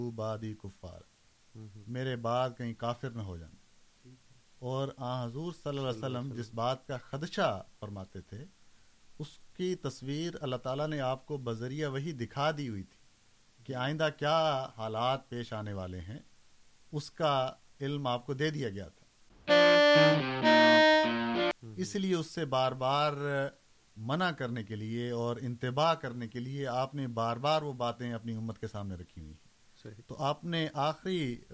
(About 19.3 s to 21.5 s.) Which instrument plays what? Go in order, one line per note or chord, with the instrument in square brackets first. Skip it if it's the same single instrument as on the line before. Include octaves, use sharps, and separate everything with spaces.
[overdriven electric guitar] F3 [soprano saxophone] D4
[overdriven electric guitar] D#3
D3
C3
[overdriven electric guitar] A#2 [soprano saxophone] D#4
[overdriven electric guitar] A#2
[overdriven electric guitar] F3 [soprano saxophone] D4